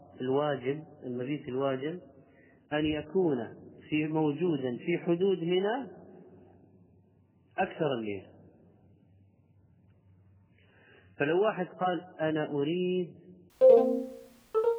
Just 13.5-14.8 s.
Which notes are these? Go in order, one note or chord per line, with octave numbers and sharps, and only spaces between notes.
C4
A#3
C4
A4
A#4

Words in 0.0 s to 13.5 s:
الواجب المبيت الواجب أن يكون في موجودا في حدود منى أكثر الليل فلو واحد قال أنا أريد